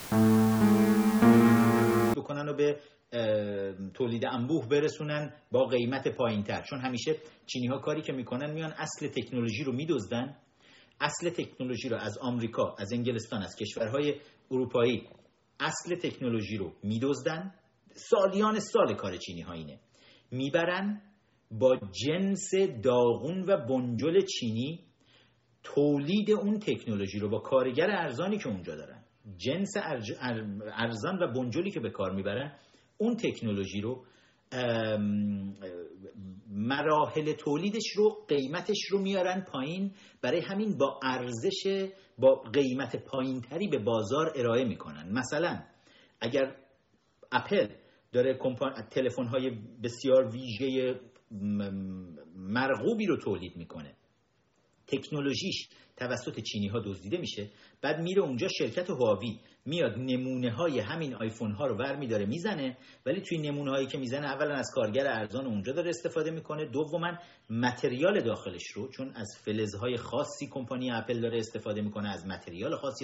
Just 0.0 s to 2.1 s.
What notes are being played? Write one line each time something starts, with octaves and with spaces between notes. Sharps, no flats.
A2 A3
G#3
A#2 A#3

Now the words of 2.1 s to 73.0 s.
بکنن و به تولید انبوه برسونن با قیمت پایین تر چون همیشه چینی ها کاری که می‌کنن میان اصل تکنولوژی رو میدزدن. اصل تکنولوژی رو از آمریکا از انگلستان از کشورهای اروپایی اصل تکنولوژی رو میدزدن. سالیان سال کار چینی ها اینه. می‌برن با جنس داغون و بنجل چینی تولید اون تکنولوژی رو با کارگر ارزانی که اونجا دارن. جنس ارزان و بنجلی که به کار می‌برن اون تکنولوژی رو مراحل تولیدش رو قیمتش رو میارن پایین. برای همین با ارزش با قیمت پایین تری به بازار ارائه می‌کنن. مثلا اگر اپل داره تلفن های بسیار ویژه مرغوبی رو تولید می‌کنه. تکنولوژیش توسط چینی ها دزدیده میشه. بعد میره اونجا شرکت هواوی. میاد نمونه های همین آیفون ها رو ور میداره می‌زنه ولی توی نمونه هایی که می‌زنه اولا از کارگر ارزان اونجا داره استفاده می‌کنه دوما متریال داخلش رو چون از فلزهای خاصی کمپانی اپل داره استفاده می‌کنه از متریال خاصی